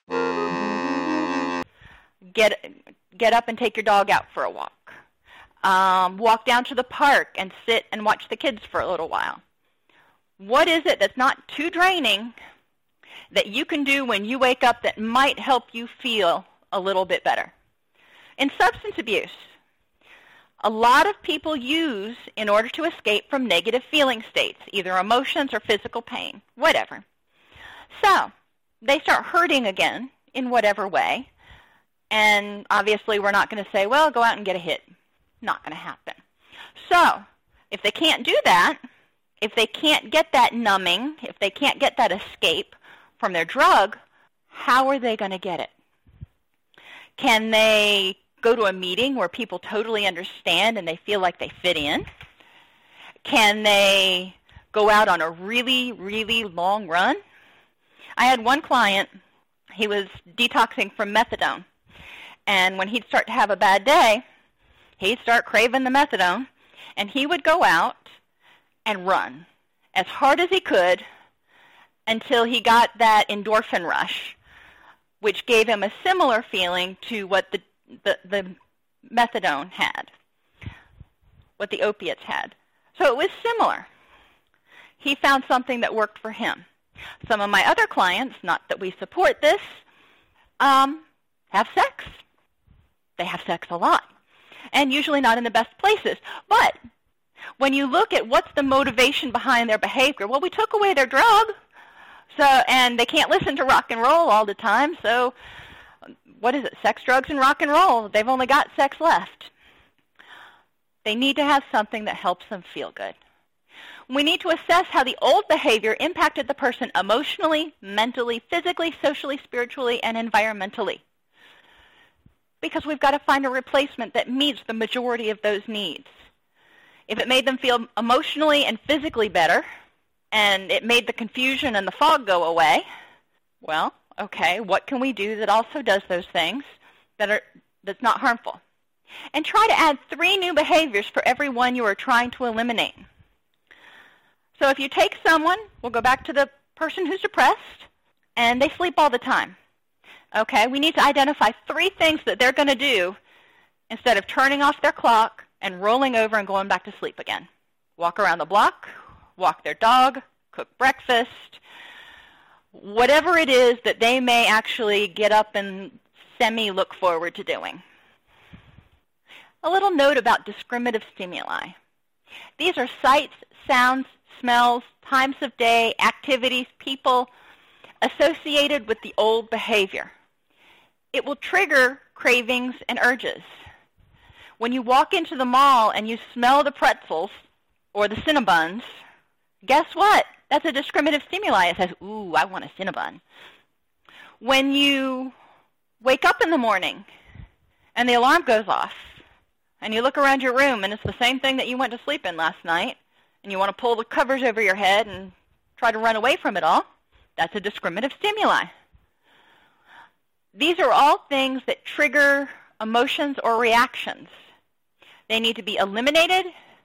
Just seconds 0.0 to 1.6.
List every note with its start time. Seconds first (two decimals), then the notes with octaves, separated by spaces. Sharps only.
0.10 F2 A#4
0.34 G#4
0.49 F3
0.58 G#3
0.81 C#4
1.04 D#4
1.28 C#4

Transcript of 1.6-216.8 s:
Get, get up and take your dog out for a walk um, walk down to the park and sit and watch the kids for a little while. What is it that's not too draining that you can do when you wake up that might help you feel a little bit better. In substance abuse, a lot of people use in order to escape from negative feeling states, either emotions or physical pain, whatever. So they start hurting again in whatever way. And obviously we're not going to say, well, go out and get a hit. Not going to happen. So if they can't do that, if they can't get that numbing, if they can't get that escape from their drug, how are they going to get it? Can they go to a meeting where people totally understand and they feel like they fit in? Can they go out on a really, really long run? I had one client, he was detoxing from methadone. And when he'd start to have a bad day, he'd start craving the methadone, and he would go out and run as hard as he could until he got that endorphin rush, which gave him a similar feeling to what the the, the methadone had, what the opiates had. So it was similar. He found something that worked for him. Some of my other clients, not that we support this, um, have sex. They have sex a lot, and usually not in the best places. But when you look at what's the motivation behind their behavior, well, we took away their drug, so and they can't listen to rock and roll all the time, so what is it, sex, drugs, and rock and roll. They've only got sex left. They need to have something that helps them feel good. We need to assess how the old behavior impacted the person emotionally, mentally, physically, socially, spiritually, and environmentally. Because we've got to find a replacement that meets the majority of those needs. If it made them feel emotionally and physically better, and it made the confusion and the fog go away, well, okay, what can we do that also does those things that are that's not harmful? And try to add three new behaviors for every one you are trying to eliminate. So if you take someone, we'll go back to the person who's depressed, and they sleep all the time. Okay, we need to identify three things that they're going to do instead of turning off their clock and rolling over and going back to sleep again. Walk around the block, walk their dog, cook breakfast, whatever it is that they may actually get up and semi look forward to doing. A little note about discriminative stimuli. These are sights, sounds, smells, times of day, activities, people associated with the old behavior. It will trigger cravings and urges. When you walk into the mall and you smell the pretzels or the Cinnabons, guess what? That's a discriminative stimuli. It says, ooh, I want a Cinnabon. When you wake up in the morning and the alarm goes off and you look around your room and it's the same thing that you went to sleep in last night and you want to pull the covers over your head and try to run away from it all, that's a discriminative stimuli. These are all things that trigger emotions or reactions. They need to be eliminated